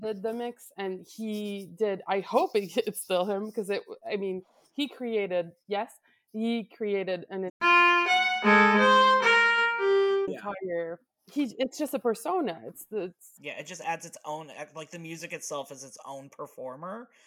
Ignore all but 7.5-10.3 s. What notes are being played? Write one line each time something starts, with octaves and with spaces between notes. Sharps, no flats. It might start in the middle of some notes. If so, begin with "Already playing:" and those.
F4
F#5
G#3 A4
C5
A#4
G4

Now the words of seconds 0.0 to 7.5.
that did the mix, and he did. I hope it's still him because it. I mean, he created yes, he created an Yeah.